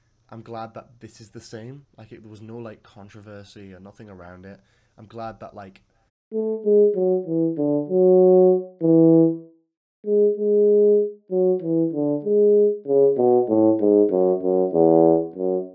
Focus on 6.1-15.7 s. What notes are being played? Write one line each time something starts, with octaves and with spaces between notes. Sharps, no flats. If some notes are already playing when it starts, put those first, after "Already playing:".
A3
G#3
F#3
E3
D3
F#3
E3
G#3
G#3
F#3
E3
D3
G#3
C#3
B2
A2
G#2
F#2
F#2
E2
F#2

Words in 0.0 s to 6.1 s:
i'm glad that this is the same like it, there was no like controversy or nothing around it i'm glad that like